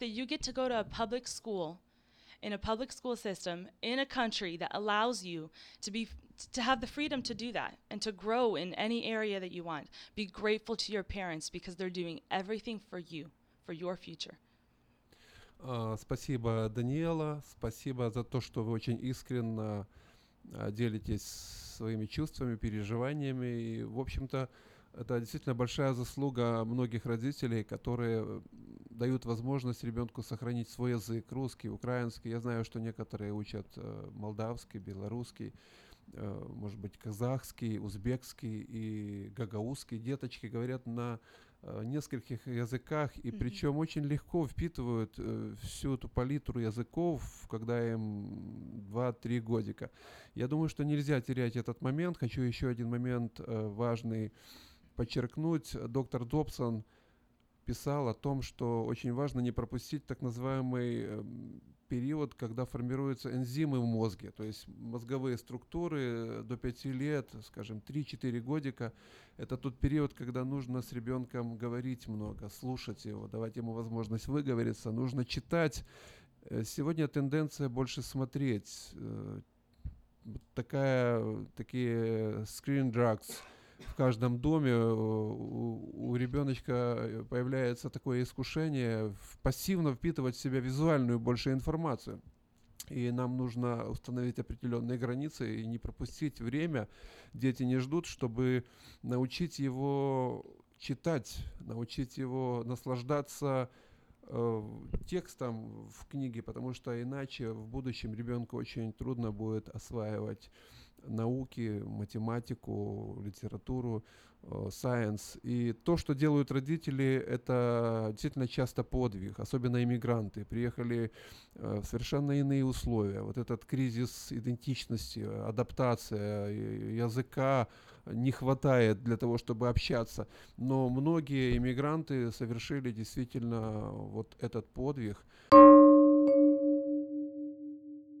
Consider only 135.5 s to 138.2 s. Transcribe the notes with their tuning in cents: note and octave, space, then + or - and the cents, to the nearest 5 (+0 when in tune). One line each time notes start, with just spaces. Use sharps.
D4 +25 C#5 +0 C6 +35
D4 +0 C#5 -5